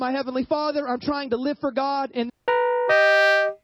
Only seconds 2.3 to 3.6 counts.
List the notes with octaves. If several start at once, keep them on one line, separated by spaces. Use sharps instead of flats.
B4 A#5
G4 D#5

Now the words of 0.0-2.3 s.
my Heavenly Father. I'm trying to live for God. And